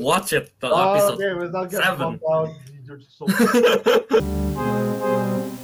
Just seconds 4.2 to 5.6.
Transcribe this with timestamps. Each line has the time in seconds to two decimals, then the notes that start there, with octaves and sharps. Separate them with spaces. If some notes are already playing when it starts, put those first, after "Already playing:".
Already playing: D2 D3 G3
4.56 B2 G#3 C4 G#4 C5
5.01 B2 G3 C4 G#4 C5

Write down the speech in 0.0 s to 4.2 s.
watch it. The Oh, episode. okay, we're not seven. bumped out. You're just so